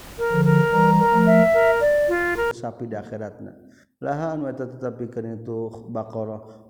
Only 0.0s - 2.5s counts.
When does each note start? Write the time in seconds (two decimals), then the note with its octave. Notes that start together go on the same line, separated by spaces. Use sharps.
0.18 A#4
0.31 D3 F3
0.45 A#4
0.72 E3 G3 A#5
0.99 A#4
1.12 F3 A3
1.26 E5
1.53 A#4
1.81 D5
2.08 F4
2.35 A#4